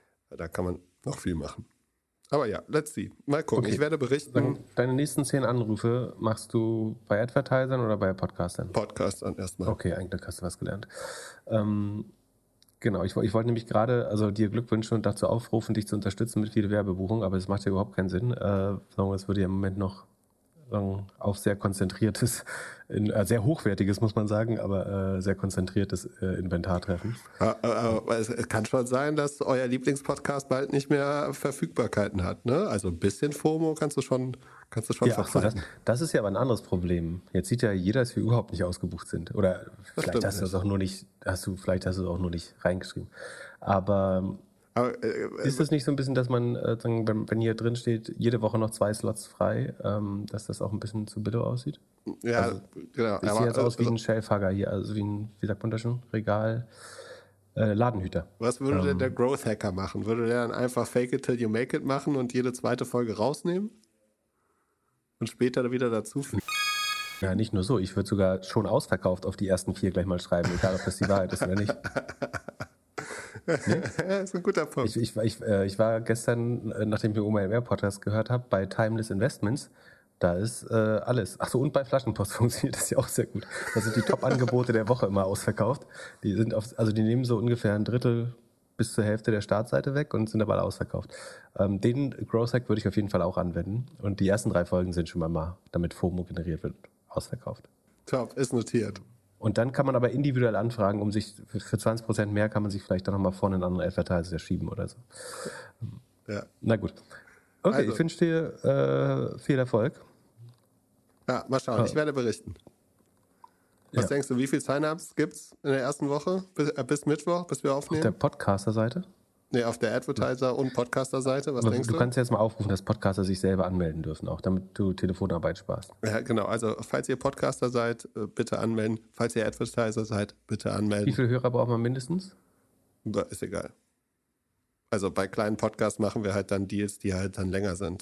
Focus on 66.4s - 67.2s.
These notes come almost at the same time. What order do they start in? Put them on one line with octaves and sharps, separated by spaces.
D#6 C#7 G#6